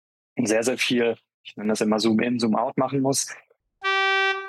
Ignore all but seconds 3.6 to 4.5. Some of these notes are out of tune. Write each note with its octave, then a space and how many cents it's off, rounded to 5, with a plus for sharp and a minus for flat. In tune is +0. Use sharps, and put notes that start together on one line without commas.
G4 -20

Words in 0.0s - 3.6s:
und sehr, sehr viel, ich nenne das immer Zoom-in, Zoom-out machen muss.